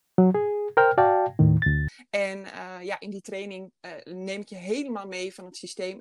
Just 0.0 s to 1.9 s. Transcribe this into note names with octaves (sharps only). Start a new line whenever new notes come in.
F#3
G#4
A#4 C5 G5 F6
F#4 D5 F5 G5 A5
D#2 A2 D#3
D2 A6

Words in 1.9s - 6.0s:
En uh, ja, in die training uh, neem ik je helemaal mee van het systeem